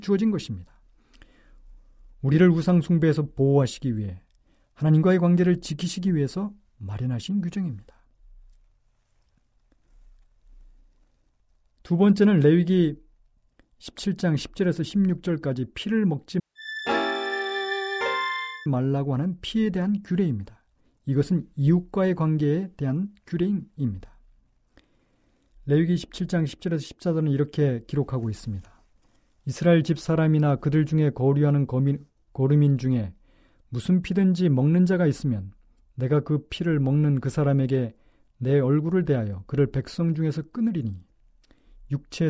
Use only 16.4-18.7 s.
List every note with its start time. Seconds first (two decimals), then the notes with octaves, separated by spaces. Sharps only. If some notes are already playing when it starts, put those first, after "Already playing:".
16.54 A6
16.86 A#3 C#4 E4 G4
18.01 A#4 C5 C6